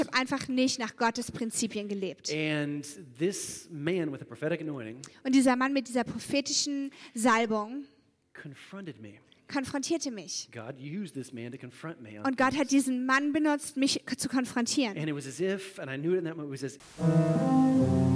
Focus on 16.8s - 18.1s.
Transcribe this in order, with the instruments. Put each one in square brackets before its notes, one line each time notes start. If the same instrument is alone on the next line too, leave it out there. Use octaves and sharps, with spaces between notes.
[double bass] D#3 E3
C4
F#2 C3